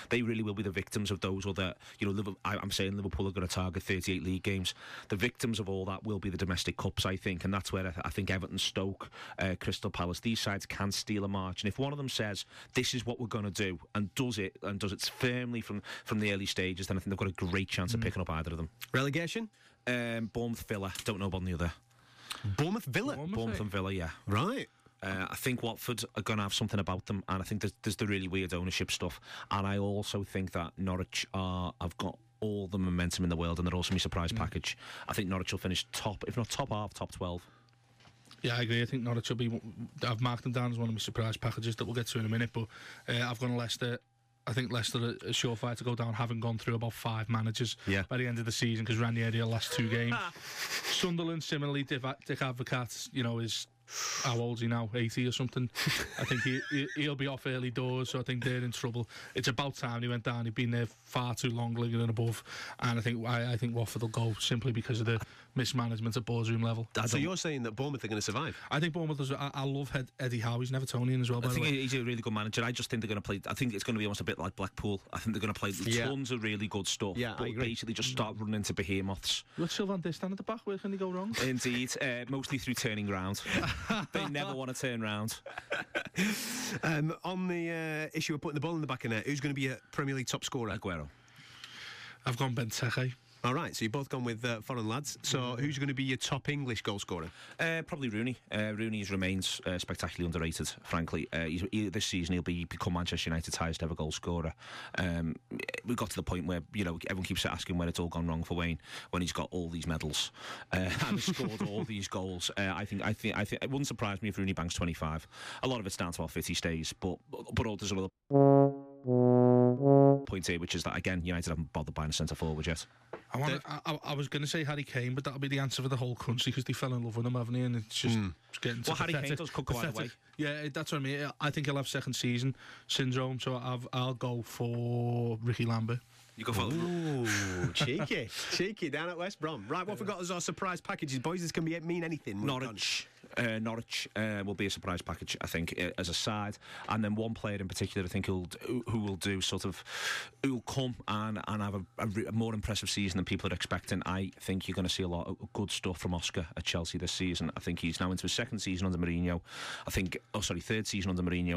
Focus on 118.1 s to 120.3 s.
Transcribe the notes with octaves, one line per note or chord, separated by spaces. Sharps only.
C#3
B2
C#3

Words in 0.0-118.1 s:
They really will be the victims of those, or that you know, Liverpool, I, I'm saying Liverpool are going to target 38 league games. The victims of all that will be the domestic cups, I think, and that's where I, th- I think Everton, Stoke, uh, Crystal Palace, these sides can steal a march. And if one of them says this is what we're going to do and does it and does it firmly from from the early stages, then I think they've got a great chance of picking up either of them. Relegation? Um, Bournemouth, Villa, don't know about the other. Bournemouth Villa. Bournemouth, Bournemouth eh? and Villa, yeah. Right. Uh, I think Watford are going to have something about them, and I think there's, there's the really weird ownership stuff. And I also think that Norwich are have got all the momentum in the world, and they're also my surprise package. I think Norwich will finish top, if not top half, top twelve. Yeah, I agree. I think Norwich will be. I've marked them down as one of my surprise packages that we'll get to in a minute. But uh, I've gone to Leicester. I think Leicester are a surefire to go down, having gone through about five managers Yeah. by the end of the season because Ranieri will last two games. Sunderland, similarly, Dick, Dick Advocaat, you know, is how old's he now? 80 or something. I think he, he, he'll be off early doors, so I think they're in trouble. It's about time he went down. He'd been there far too long, Liga and above. And I think I, I think Watford will go simply because of the mismanagement at boardroom level. So you're saying that Bournemouth are going to survive? I think Bournemouth is. I, I love Ed, Eddie Howe. He's an Evertonian as well. By I the think way. he's a really good manager. I just think they're going to play. I think it's going to be almost a bit like Blackpool. I think they're going to play Yeah. tons of really good stuff. Yeah, I but agree. basically just start running into behemoths. What's Sylvain Distin at the back? Where can he go wrong? Indeed, uh, mostly through turning round. they never want to turn round. Um, on the uh, issue of putting the ball in the back of net, who's going to be a Premier League top scorer? Aguero. I've gone Benteke. All right, so you've both gone with uh, foreign lads. So who's going to be your top English goal scorer? Uh, probably Rooney. Uh, Rooney remains uh, spectacularly underrated. Frankly, uh, he's, he, this season he'll be become Manchester United's highest ever goal scorer. Um, we got to the point where you know everyone keeps asking when it's all gone wrong for Wayne when he's got all these medals uh, and scored all these goals. Uh, I think I think I think it wouldn't surprise me if Rooney banks 25. A lot of it's down to how fit he stays, but but oh, there's another